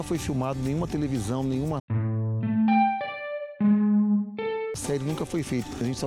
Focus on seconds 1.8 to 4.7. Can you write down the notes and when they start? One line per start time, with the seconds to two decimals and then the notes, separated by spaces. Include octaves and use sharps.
1.90 A2
2.43 A3
2.68 G5
3.01 D5
3.60 G#3
4.39 A4